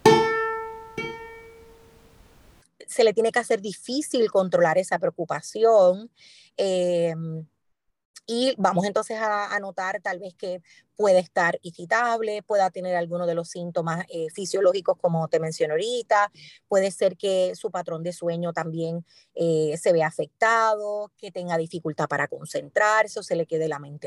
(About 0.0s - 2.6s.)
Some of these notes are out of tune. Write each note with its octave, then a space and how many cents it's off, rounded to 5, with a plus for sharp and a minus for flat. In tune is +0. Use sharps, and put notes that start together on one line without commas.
A4 +25
A#4 -40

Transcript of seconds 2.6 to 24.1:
se le tiene que hacer difícil controlar esa preocupación. Eh, y vamos entonces a, notar tal vez que puede estar irritable, pueda tener algunos de los síntomas eh, fisiológicos como te mencioné ahorita, puede ser que su patrón de sueño también eh, se vea afectado, que tenga dificultad para concentrarse o se le quede la mente